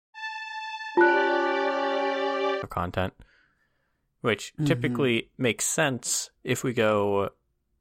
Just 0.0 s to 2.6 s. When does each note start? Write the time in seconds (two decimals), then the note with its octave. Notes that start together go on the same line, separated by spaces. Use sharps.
0.13 A5
0.97 C#4 F4 G4 D5 A5 F#6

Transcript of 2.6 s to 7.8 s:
of content, which typically makes sense if we go,